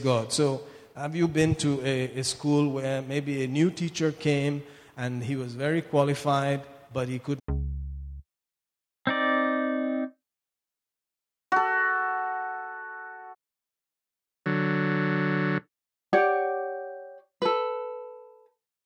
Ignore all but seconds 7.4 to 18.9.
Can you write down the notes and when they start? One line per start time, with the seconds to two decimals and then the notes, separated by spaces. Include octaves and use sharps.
7.48 C#2
9.07 C4 D#4 D5
11.52 F#4 A4
14.46 D3 F#3
16.13 G4 C#5 D5 F#5
17.42 A4 B4